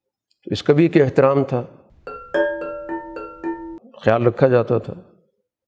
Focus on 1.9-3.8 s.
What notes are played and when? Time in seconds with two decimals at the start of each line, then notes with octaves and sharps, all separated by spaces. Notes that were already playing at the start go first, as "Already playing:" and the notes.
2.07 B4
2.34 E4 D5
2.61 B4
2.89 E4
3.16 B4
3.44 E4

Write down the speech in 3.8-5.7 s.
خیال رکھا جاتا تھا۔